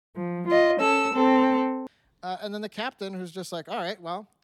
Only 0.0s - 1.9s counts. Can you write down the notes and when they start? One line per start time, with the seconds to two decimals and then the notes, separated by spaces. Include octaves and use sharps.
0.16 F3
0.46 F4 D#5
0.79 C#4 A4 E6
1.13 C4 A4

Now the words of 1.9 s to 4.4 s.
Uh, and then the captain, who's just like, all right, well,